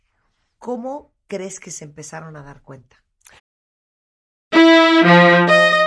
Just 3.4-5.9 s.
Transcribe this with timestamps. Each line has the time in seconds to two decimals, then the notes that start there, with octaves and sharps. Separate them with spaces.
4.54 E4
5.05 F3
5.48 D#5